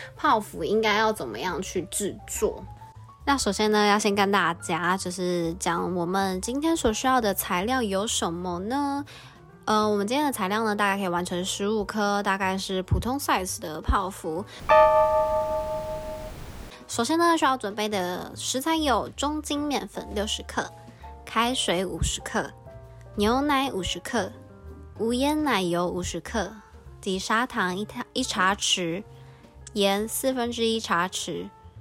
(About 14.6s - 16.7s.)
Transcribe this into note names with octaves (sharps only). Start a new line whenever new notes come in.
D#5 A5 D6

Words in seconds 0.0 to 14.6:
泡芙应该要怎么样去制作。那首先呢，要先跟大家就是讲我们今天所需要的材料有什么呢？呃，我们今天的材料呢，大概可以完成十五颗，大概是普通 size 的泡芙。